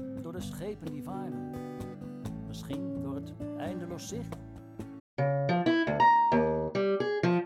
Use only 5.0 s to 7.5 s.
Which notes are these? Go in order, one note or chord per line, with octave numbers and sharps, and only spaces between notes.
C#3
F3
E4
D2
A#5
D#2
G3
G#4
F3